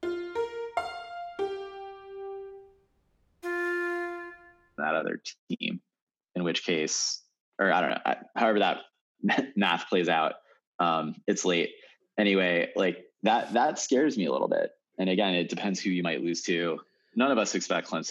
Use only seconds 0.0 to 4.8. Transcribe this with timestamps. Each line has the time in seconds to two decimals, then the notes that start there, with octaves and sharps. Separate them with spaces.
0.03 F4
0.35 A#4
0.77 F5
1.39 G4
3.43 F4